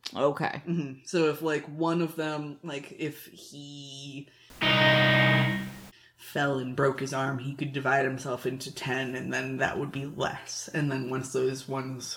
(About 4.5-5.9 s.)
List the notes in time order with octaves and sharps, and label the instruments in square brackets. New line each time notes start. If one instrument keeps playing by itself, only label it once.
[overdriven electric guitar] C2 D#4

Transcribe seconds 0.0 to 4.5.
okay. Mm-hmm. So if like one of them, like if he